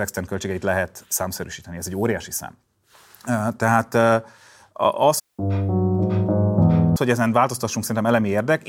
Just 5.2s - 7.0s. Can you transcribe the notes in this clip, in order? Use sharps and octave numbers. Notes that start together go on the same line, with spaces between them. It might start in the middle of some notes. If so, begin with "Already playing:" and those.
G2
F#3
G#2
G#2
E2